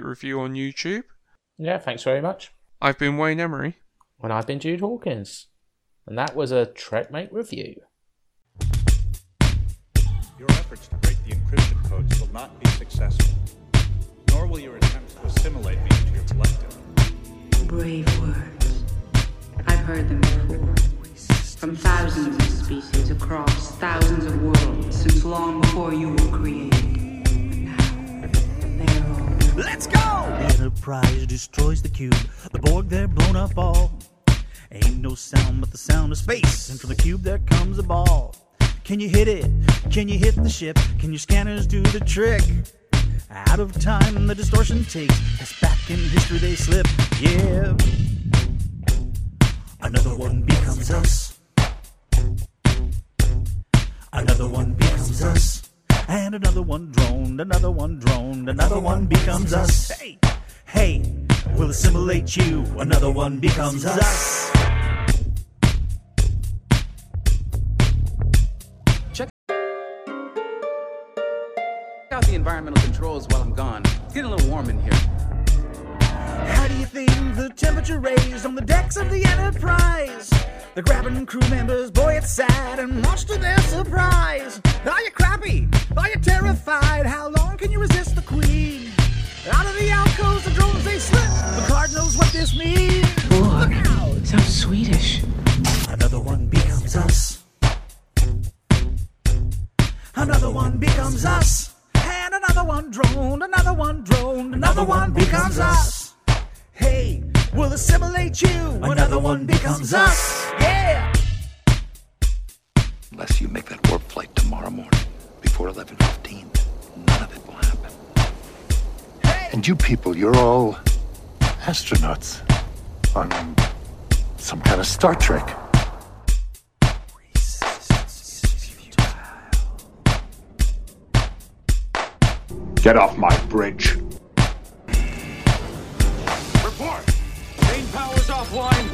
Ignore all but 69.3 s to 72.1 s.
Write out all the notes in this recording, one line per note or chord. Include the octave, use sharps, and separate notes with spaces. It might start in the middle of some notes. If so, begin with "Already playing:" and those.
G4 C#5 D#5 F5
C#4 D#4 C5
A4 A#4
D5
A#4 D5
F5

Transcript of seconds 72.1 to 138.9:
out the environmental controls while I'm gone. It's getting a little warm in here. How do you think the temperature raised on the decks of the Enterprise? They're grabbing crew members, boy, it's sad, and much to their surprise. Are you crappy? Are you terrified? How long can you resist the Queen? Out of the alcoves, the drones they slip. The card knows what this means. Look out! Sounds Swedish. Another one becomes us. Another one becomes us. And another one droned, another one droned, another one becomes us. Hey, we'll assimilate you. Another one becomes us. Yeah! Unless you make that warp flight tomorrow morning before 11.15, none of it will happen. And you people, you're all astronauts on some kind of Star Trek. Get off my bridge. Offline.